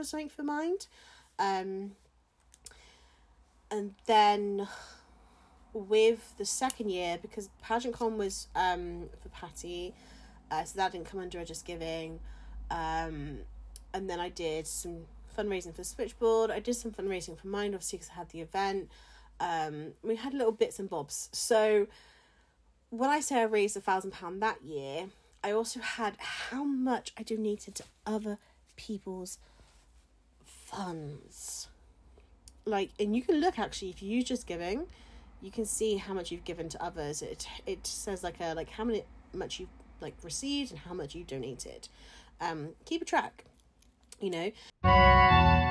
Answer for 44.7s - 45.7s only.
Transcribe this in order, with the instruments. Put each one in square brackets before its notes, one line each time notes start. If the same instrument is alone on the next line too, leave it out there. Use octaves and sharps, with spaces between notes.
[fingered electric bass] C2 F#2 [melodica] F#4 [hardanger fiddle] C#5 B5
[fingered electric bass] E2 B2 E3 [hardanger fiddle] A5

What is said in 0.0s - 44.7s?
something for Mind. Um, and then with the second year, because Pageant Con was um, for Patty, uh, so that didn't come under a JustGiving. Um, and then I did some fundraising for Switchboard. I did some fundraising for Mind, obviously, because I had the event. Um, we had little bits and bobs. So when I say I raised a thousand pound that year, I also had how much I donated to other people's funds. Like, and you can look actually if you use JustGiving, you can see how much you've given to others. It it says like a like how many much you've like received and how much you donated. Um, keep a track, you know,